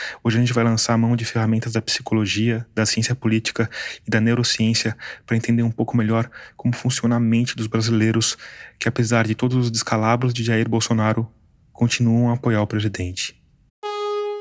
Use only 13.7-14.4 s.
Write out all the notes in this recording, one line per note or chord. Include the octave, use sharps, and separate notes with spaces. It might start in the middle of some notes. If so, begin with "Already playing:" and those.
G#4